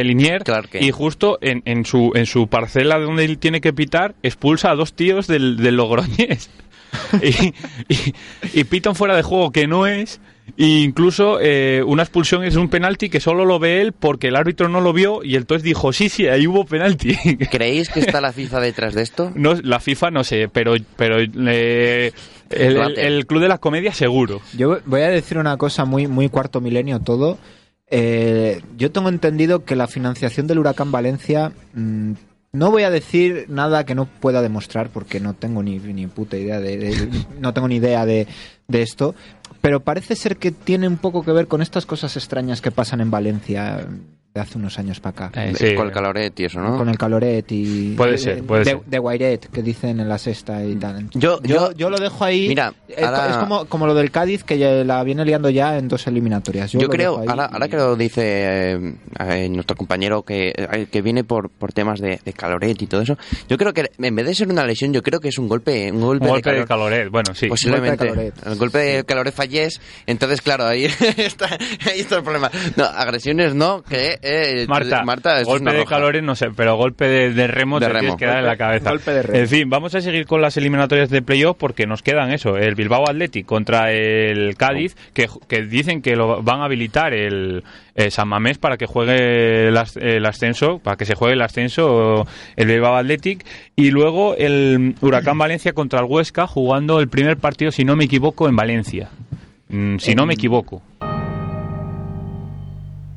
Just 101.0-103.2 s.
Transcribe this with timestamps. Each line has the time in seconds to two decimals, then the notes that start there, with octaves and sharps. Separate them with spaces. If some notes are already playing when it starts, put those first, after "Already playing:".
101.01 D1 G1 E2 G3 D#5 D#6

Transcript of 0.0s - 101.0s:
Linier Clark Kent. y justo en, en, su, en su parcela donde él tiene que pitar, expulsa a dos tíos del, del Logroñés. y, y, y pita un fuera de juego que no es, e incluso eh, una expulsión es un penalti que solo lo ve él porque el árbitro no lo vio y entonces dijo, sí, sí, ahí hubo penalti. ¿Creéis que está la FIFA detrás de esto? no, la FIFA no sé, pero, pero eh, el, el- el Club de la Comedia seguro. Yo voy a decir una cosa muy, muy cuarto milenio todo. Eh, yo tengo entendido que la financiación del Huracán Valencia. mm, no voy a decir nada que no pueda demostrar porque no tengo ni, ni puta idea de, no tengo ni idea de, de esto. Pero parece ser que tiene un poco que ver con estas cosas extrañas que pasan en Valencia de hace unos años para acá. Eh, sí. Con el caloret y eso, ¿no? Con el caloret y. Puede de- ser, puede de, ser. De Guairet, que dicen en la sexta y tal. Yo- yo, yo- yo lo dejo ahí. Mira, ahora- Es como, como lo del Cádiz, que ya la viene liando ya en dos eliminatorias. Yo, creo, ahora, y- ahora que lo dice eh, eh, nuestro compañero que, que viene por, por temas de, de caloret y todo eso, yo creo que en vez de ser una lesión, yo creo que es un golpe, un golpe, Un golpe de de calor. caloret, bueno, sí. Posiblemente. Golpe de Caloret. El golpe de caloret fallés. Entonces, claro, ahí está, ahí está el problema. No, agresiones no, que eh, Marta, Marta, golpe de calores no sé, pero golpe de, de remo De te remo. tienes que dar en la cabeza. golpe de remo. En fin, vamos a seguir con las eliminatorias de playoff porque nos quedan eso, el Bilbao Athletic contra el Cádiz, que, que dicen que lo van a habilitar el, eh, San Mamés para que juegue el, as- el ascenso, para que se juegue el ascenso el Bilbao Athletic y luego el Huracán Valencia contra el Huesca jugando el primer partido, si no me equivoco, en Valencia. Mm, si no me equivoco.